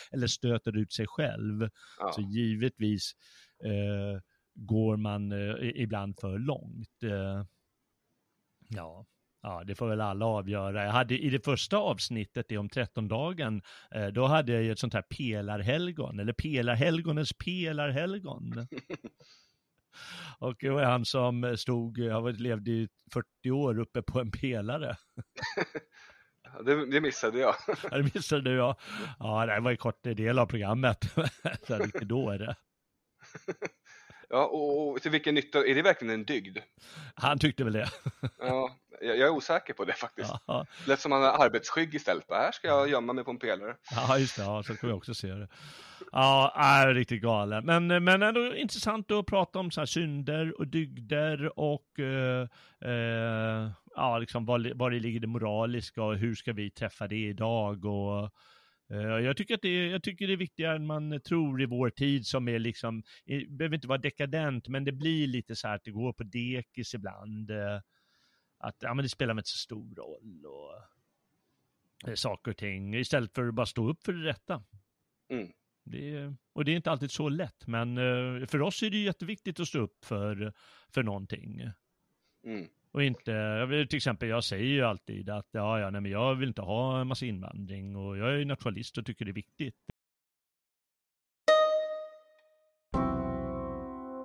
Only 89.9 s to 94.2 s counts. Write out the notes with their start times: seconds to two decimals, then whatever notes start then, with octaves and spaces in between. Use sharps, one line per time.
91.48 D#5
92.94 B1 E2 C3 C4 E4 F#4